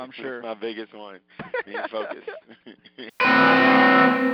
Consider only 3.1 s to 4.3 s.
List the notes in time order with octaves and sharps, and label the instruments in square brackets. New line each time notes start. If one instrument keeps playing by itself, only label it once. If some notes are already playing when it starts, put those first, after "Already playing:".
[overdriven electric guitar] C4 B4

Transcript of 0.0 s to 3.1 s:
I'm sure. my biggest one, being focused.